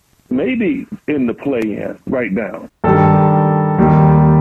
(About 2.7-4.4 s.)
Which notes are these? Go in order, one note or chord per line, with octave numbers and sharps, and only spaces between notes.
G2 D#3 G3 A4
D#2 D#3 G3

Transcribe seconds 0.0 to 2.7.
maybe in the play-in right now.